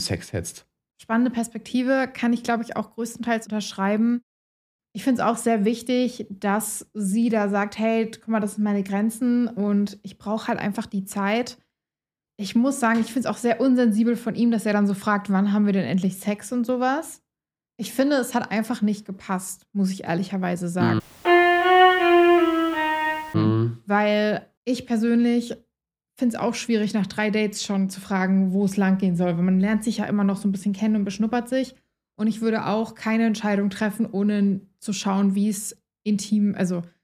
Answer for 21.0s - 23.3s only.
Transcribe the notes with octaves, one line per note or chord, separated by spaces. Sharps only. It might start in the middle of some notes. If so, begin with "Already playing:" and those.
F4
F#4
F4
E4
D#4